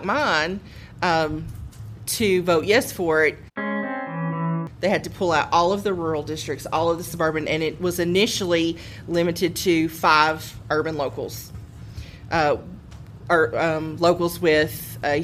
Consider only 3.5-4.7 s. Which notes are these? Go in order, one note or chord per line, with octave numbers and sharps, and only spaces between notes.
G#3 C#4
C4
E3
E3